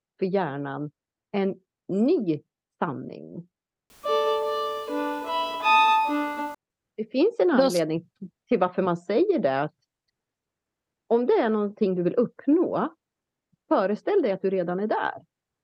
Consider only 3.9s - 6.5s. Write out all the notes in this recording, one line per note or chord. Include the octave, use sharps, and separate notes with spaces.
A4 D5
D5
D4 B4
E5 B5
A5 D#6
D4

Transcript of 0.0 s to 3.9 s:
för hjärnan en ny sanning.